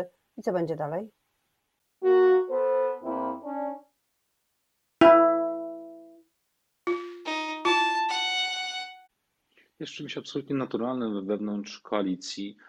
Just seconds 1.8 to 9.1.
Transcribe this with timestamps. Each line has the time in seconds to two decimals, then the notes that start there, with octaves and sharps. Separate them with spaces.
2.03 A#3 F#4
2.49 B3 A4 C5
3.03 E2 A#3 C4 E4
3.43 C#4 D4
5.01 E4
6.87 F4
7.25 D#4
7.65 E4 F4 A5
8.09 F#5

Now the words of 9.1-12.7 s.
Jest czymś absolutnie naturalnym wewnątrz koalicji.